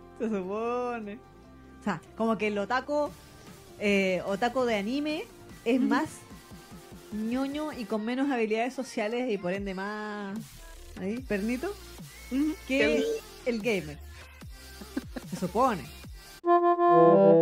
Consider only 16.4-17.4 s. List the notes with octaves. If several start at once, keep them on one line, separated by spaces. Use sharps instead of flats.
F4
F4
F4
E3
G3
E3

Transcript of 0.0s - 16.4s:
Se supone. O sea, como que el otaku, eh, otaku de anime es más ñoño y con menos habilidades sociales y por ende más ahí, pernito que el gamer. Se supone.